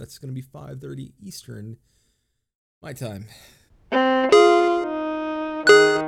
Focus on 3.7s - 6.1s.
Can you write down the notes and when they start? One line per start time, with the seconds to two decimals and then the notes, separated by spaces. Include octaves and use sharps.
3.92 C4
4.32 F4 G#4
4.83 D#4
5.67 D#3 G#4 F#6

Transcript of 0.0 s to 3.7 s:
That's going to be 5:30 Eastern my time